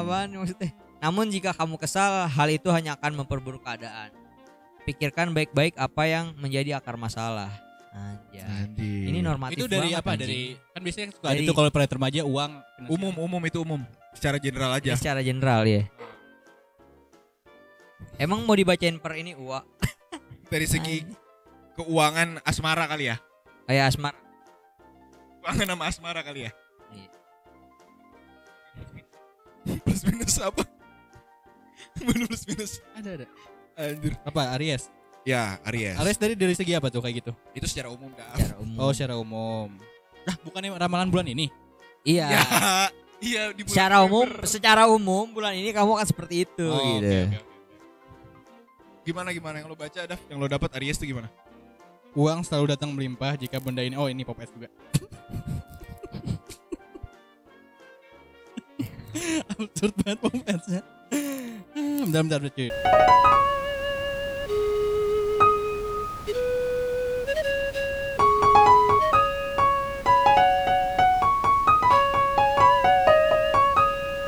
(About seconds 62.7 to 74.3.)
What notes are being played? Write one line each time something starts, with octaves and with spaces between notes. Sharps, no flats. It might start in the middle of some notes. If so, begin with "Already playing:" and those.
Already playing: C#5
F#5
D#5
F#5
B5
D#6
C#6
G#4
D#6
G#4
B4
C#5
D#5
C#5
C#5
G#4 C#6
C#6
G#5
B5
C#6
D#5
C#5 D#6
C#6
C#5 B5
G#5
F#5
F#5
F#5
C#6
C#6
D#6
B5
C#5 C#6
C#6
G#5
C#6
B5
F#5
D#5
D#5
C#6
C#5 D#6